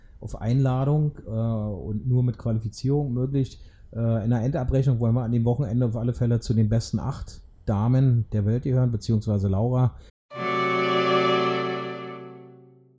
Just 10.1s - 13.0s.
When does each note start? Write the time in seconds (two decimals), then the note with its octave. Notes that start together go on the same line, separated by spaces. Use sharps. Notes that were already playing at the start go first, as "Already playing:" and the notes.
10.35 C3 F#3 A3 D5